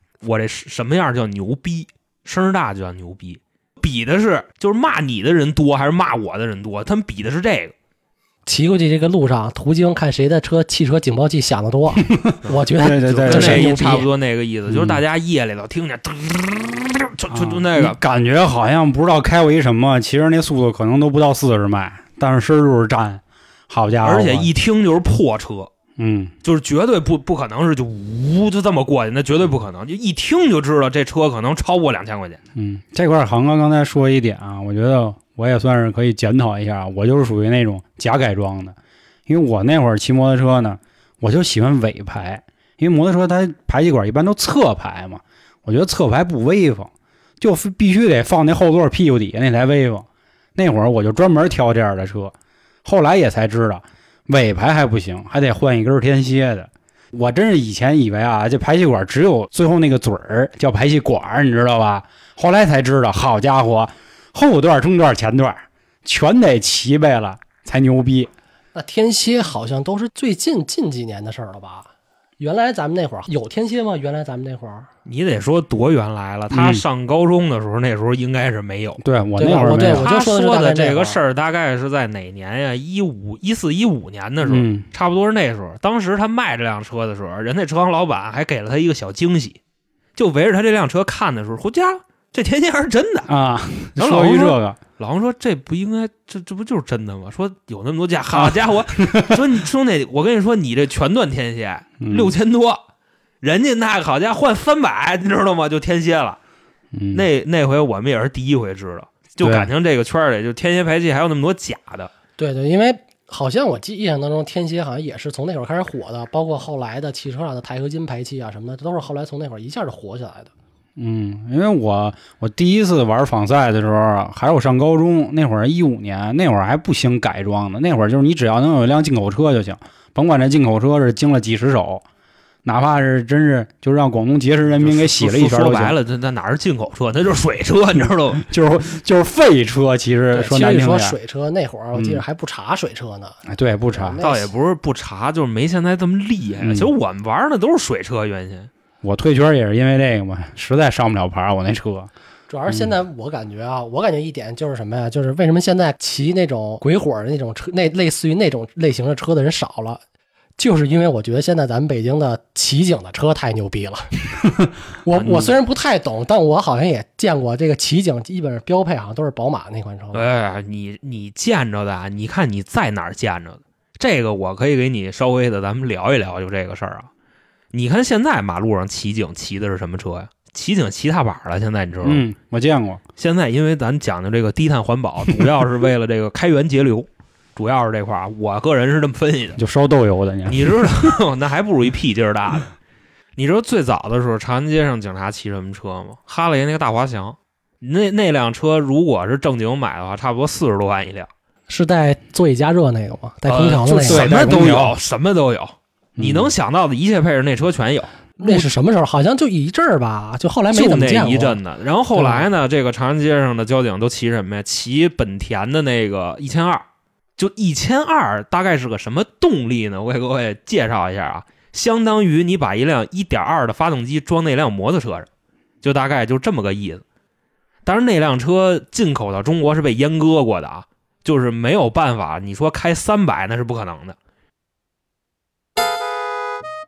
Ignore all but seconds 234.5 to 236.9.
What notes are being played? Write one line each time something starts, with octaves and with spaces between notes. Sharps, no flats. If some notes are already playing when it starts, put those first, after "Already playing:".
G#4 A4 B4 F5
G#4 B4
D#5